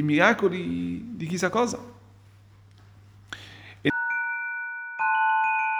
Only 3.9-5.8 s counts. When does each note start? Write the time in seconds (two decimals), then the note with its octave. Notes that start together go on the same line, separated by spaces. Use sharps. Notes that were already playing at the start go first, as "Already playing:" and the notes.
Already playing: A#5 F#6
4.10 D7
4.99 A5 C6 F#6 D#7
5.15 F#7
5.29 F#7
5.44 D#7
5.59 D7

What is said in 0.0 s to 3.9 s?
miracoli di chissà cosa e